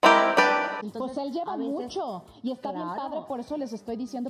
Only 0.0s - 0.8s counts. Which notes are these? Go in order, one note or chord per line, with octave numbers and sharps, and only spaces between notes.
G#3 C4 E4 G4 A#4
D4 G4 B4 D5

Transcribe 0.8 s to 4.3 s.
Entonces, pues él lleva veces- mucho y está bien padre, por eso les estoy diciendo,